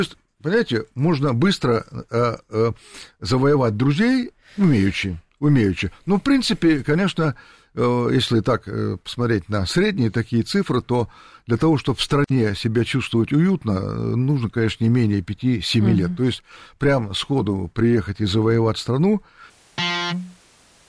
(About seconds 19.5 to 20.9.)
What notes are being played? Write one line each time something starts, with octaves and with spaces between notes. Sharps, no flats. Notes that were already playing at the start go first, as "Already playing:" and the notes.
F3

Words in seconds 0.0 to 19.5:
есть, понимаете, можно быстро завоевать друзей, умеючи, умеючи. Но, в принципе, конечно, Э, если так э, посмотреть на средние такие цифры, то для того, чтобы в стране себя чувствовать уютно, э, нужно, конечно, не менее 5-7 угу. лет. То есть прям сходу приехать и завоевать страну,